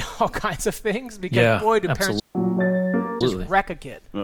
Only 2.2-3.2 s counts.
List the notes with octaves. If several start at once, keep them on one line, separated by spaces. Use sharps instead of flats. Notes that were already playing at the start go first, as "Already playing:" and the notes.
A#2 F#3
F#3 C#5 A6
A#3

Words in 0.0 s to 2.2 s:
all kinds of things because Yeah, boy do absolutely.